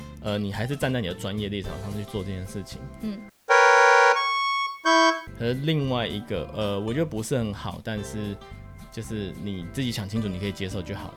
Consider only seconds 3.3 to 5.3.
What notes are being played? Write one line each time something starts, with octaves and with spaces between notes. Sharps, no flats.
A#4 B4 C#5 G5
C#6
E4 C#6 G6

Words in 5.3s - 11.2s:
可是另外一个，呃，我觉得不是很好，但是。就是你自己想清楚，你可以接受就好。